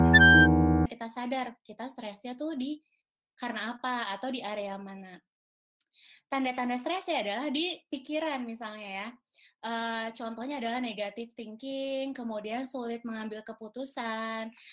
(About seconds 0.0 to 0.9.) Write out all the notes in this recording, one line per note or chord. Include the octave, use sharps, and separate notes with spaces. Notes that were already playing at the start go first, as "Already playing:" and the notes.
Already playing: E2
A6
G6
D#3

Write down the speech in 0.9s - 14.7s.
kita sadar kita stresnya tuh di karena apa atau di area mana. Tanda-tanda stresnya adalah di pikiran misalnya ya. Uh, contohnya adalah negative thinking, kemudian sulit mengambil keputusan,